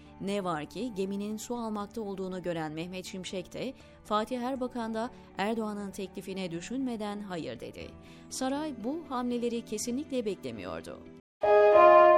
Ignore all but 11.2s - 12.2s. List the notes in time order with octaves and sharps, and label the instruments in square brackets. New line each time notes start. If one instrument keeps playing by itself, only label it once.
[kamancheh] G#4 [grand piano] D#5
[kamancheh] F4 [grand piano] D#5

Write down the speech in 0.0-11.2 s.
Ne var ki geminin su almakta olduğunu gören Mehmet Şimşek de Fatih Erbakan da Erdoğan'ın teklifine düşünmeden hayır dedi. Saray bu hamleleri kesinlikle beklemiyordu